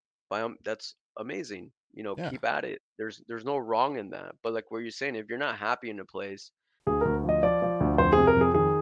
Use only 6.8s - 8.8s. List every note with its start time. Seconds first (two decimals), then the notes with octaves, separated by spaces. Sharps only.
6.87 D2 G#4
7.01 D2 A#4
7.24 F3 D#5
7.43 F3 D5
7.62 F3
7.80 D2
7.98 F2 C5
8.13 C3 G#4
8.27 A#4
8.36 F2 G#4
8.54 D#3 G#4